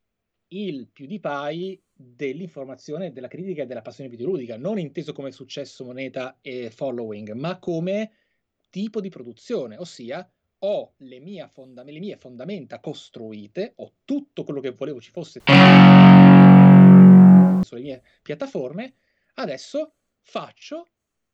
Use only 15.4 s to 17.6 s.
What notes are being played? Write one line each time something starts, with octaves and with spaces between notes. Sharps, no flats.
C#3 F#3